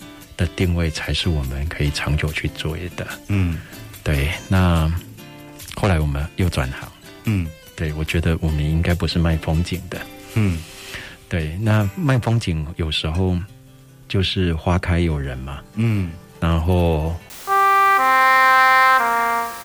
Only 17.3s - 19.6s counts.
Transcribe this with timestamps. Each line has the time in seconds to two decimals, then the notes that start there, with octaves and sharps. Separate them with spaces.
17.49 G4
17.99 C4
19.00 A#3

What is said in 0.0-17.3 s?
的定位才是我们可以长久去做的？嗯，对，那。后来我们又转行，嗯，对，我觉得我们应该不是卖风景的，嗯，对。那卖风景有时候就是花开有人嘛，嗯，然后。